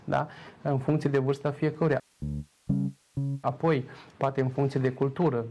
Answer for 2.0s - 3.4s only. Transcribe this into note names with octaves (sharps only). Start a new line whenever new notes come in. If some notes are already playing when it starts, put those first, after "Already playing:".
D2
C#3 G3 C#4
C#3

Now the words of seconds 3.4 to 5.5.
Apoi, poate în funcție de cultură.